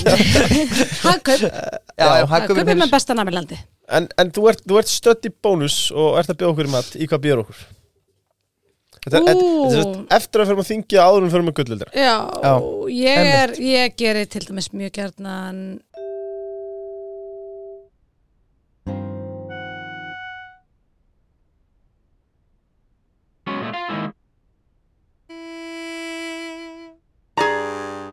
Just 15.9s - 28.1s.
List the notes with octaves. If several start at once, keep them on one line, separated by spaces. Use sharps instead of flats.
G4 E5
G2 D#3 F3 C4
F#5
F#3 G#3 B3 C#4
A#2 G#3 A3
F4 F5
D#3 F#3 G#3 A#3 E4
E4
G2 G#4 D5 A#5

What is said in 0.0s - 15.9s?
Hagkaup, já, já, hagkaup hagum er við með besta namilandi En, en þú ert, þú ert stödd í bónus og ert að bjóða okkur í mat. Í hvað bjóður okkur? Þetta er, þetta er eftir að fyrir að þingja áður en fyrir með gullildra Já, Já, ég, er, ég gerir til dæmis mjög gjarnan